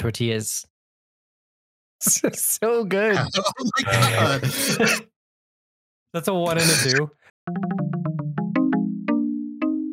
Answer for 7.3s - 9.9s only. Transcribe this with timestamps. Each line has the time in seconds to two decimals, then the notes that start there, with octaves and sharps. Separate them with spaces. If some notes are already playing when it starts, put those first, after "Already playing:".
7.47 F3
7.56 G3
7.63 F3
7.71 G3
7.78 D3 F3
7.93 F3
8.05 D#3
8.19 D3
8.38 F3 G#3
8.56 C4 D#4
8.73 F3 G#3
9.08 A#3 D4
9.62 C4 D#4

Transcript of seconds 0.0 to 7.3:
tortillas. so good. oh my god! That's a one and a two.